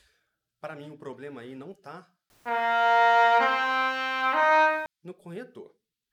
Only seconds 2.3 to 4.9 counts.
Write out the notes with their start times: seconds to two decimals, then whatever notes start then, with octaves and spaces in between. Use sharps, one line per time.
2.47 A#3
3.40 C4
4.34 D#4